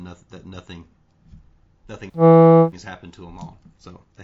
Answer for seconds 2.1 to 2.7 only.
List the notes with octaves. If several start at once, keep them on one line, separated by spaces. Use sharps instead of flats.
E3